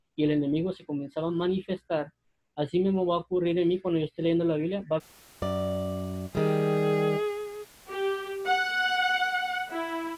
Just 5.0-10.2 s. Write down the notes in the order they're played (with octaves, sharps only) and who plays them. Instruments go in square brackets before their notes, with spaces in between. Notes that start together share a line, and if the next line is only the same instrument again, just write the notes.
[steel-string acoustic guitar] F#2 D5
[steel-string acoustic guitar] D#3 G3 [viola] G#4
[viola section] G4
F#5
E4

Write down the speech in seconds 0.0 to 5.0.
El enemigo se comenzaba a manifestar, así mismo va a ocurrir en mí cuando yo esté leyendo la Biblia, va a